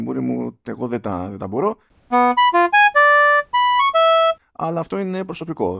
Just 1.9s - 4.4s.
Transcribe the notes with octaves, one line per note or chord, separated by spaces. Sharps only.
B3
B5
F4
G#5
D5
B5
C#6
E5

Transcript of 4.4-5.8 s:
Αλλά αυτό είναι προσωπικό.